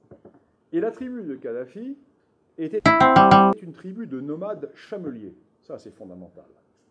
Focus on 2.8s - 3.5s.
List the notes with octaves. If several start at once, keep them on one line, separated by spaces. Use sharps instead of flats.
E4
C4
G3
G3